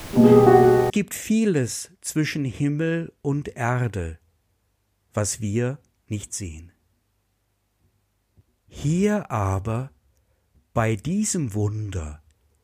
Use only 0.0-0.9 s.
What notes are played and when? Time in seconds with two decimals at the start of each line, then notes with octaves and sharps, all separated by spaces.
0.13 B2 G3
0.24 G#4
0.36 G4
0.47 F#4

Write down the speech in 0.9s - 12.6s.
gibt vieles zwischen Himmel und Erde, was wir nicht sehen. Hier aber, bei diesem Wunder,